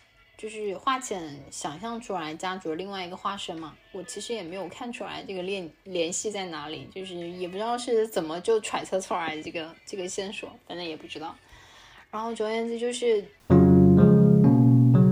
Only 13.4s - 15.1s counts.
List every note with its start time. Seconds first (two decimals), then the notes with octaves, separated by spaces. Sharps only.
13.50 F2 C#3 F#3 C#4 F4
13.97 C#3 F3 G#3
14.44 B2 A#3 C#4
14.94 C#3 F#3